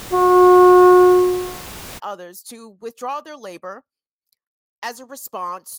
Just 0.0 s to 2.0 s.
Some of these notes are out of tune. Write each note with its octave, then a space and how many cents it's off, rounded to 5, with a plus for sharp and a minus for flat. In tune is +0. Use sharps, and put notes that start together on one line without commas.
F#4 -35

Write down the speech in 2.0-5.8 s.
others to withdraw their labor as a response